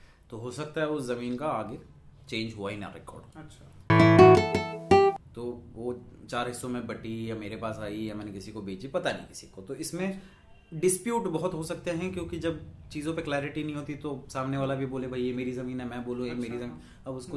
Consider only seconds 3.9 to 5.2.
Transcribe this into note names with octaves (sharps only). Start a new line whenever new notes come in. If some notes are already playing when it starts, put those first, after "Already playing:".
Already playing: A2 E3 A3
E4
F#4
A4
A4
G4